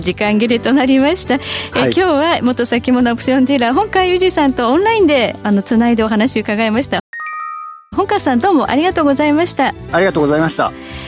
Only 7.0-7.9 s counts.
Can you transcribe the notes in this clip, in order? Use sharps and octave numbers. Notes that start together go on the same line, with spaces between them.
A#6
D#6
D7
D#6
E6